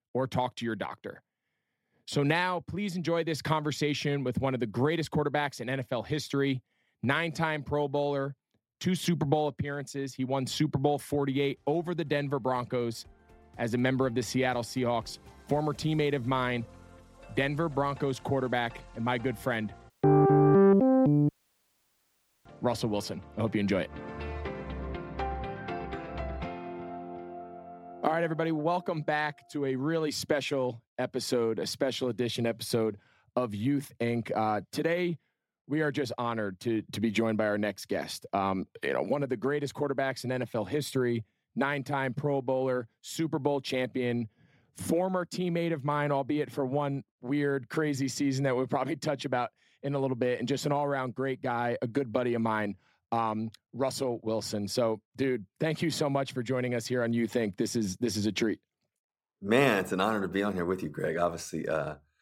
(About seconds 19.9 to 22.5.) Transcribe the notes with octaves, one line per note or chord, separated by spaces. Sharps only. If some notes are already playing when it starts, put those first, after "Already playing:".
D3 G4
D3
G3
C4
D3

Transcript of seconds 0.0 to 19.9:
or talk to your doctor. So now, please enjoy this conversation with one of the greatest quarterbacks in NFL history, nine time Pro Bowler, two Super Bowl appearances. He won Super Bowl 48 over the Denver Broncos as a member of the Seattle Seahawks, former teammate of mine, Denver Broncos quarterback, and my good friend,